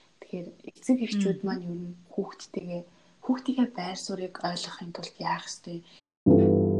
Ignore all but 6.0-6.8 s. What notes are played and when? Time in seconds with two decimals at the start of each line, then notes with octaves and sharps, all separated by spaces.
6.26 G2 E3 B3 F4 A4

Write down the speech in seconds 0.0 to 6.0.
Тэгэхээр эцэг эхчүүд маань юу н хүүхдтэйгээ хүүхдийнхээ байр суурийг ойлгохын тулд яах ёстой.